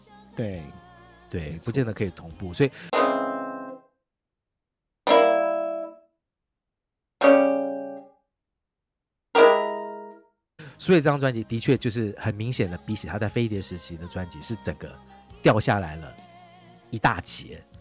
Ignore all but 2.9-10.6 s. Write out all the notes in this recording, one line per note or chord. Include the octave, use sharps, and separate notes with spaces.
C#3 E3 G#3 C4
G3 A#3 E4
C#3 G3 C#4 G4
G#3 E4 G4 A#4